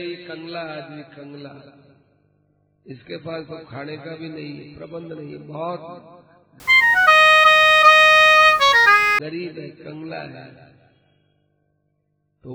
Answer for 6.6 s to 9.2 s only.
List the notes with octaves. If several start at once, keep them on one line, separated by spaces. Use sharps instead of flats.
C6
A#5
F#5
D#5
D#5
D#5
C#5
A#4
G#4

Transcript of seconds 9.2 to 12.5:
गरीब है, कंगला है। तो